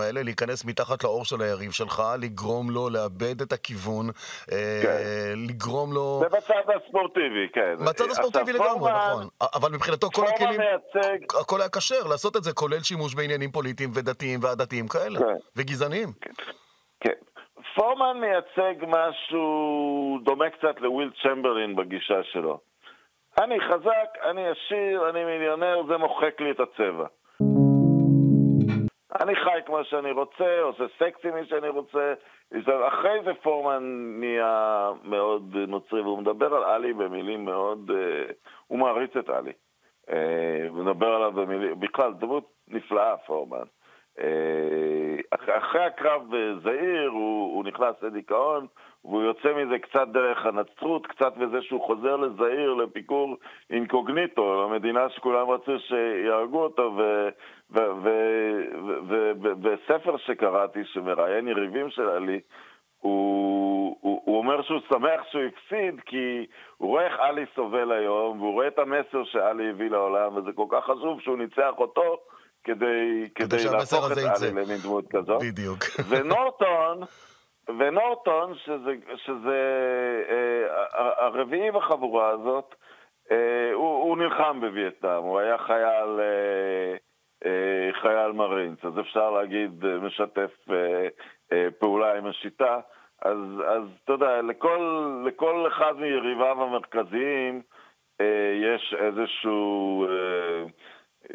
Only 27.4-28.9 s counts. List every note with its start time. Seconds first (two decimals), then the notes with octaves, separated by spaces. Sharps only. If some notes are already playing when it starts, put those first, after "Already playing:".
Already playing: C#3 G#3
27.56 C#3
27.81 E3
28.07 C#3
28.31 G#3
28.57 A2